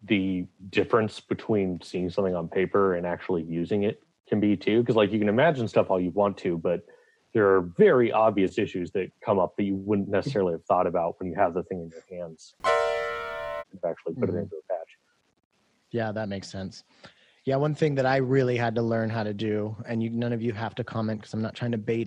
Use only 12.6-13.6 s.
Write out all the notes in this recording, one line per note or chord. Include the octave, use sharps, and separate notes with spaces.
A#4 D5 E5 F#5 C6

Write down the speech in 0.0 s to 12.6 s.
the difference between seeing something on paper and actually using it can be too. Because like you can imagine stuff all you want to, but there are very obvious issues that come up that you wouldn't necessarily have thought about when you have the thing in your hands